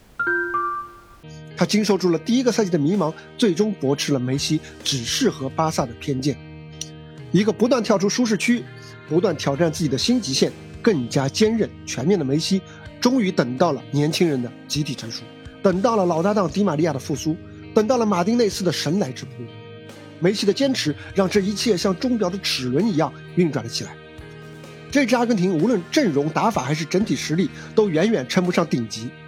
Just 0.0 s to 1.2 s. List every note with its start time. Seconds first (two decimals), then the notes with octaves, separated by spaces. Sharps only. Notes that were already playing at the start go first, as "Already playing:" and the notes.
0.20 F6
0.27 F4 G6
0.54 D6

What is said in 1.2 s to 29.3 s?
他经受住了第一个赛季的迷茫，最终驳斥了梅西只适合巴萨的偏见。一个不断跳出舒适区、不断挑战自己的新极限、更加坚韧全面的梅西，终于等到了年轻人的集体成熟，等到了老搭档迪玛利亚的复苏，等到了马丁内斯的神来之扑。梅西的坚持让这一切像钟表的齿轮一样运转了起来。这支阿根廷无论阵容、打法还是整体实力，都远远称不上顶级。